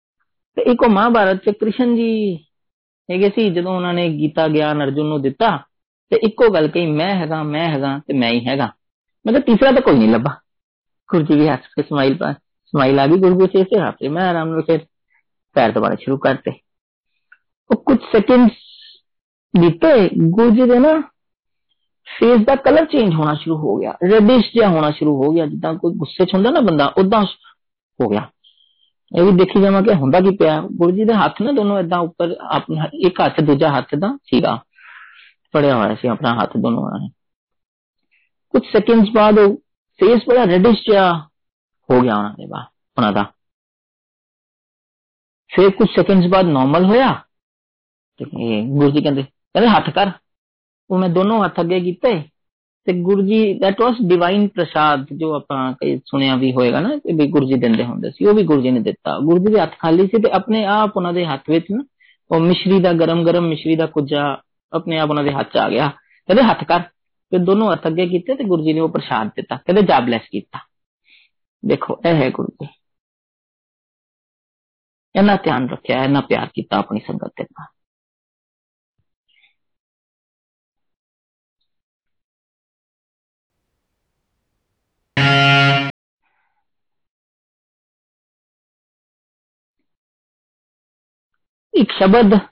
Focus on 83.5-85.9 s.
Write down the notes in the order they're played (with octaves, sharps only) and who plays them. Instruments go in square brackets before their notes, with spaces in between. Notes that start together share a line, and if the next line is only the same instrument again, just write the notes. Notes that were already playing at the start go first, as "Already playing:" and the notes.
[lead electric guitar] C#3 F5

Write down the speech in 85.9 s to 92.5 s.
ਇੱਕ ਸ਼ਬਦ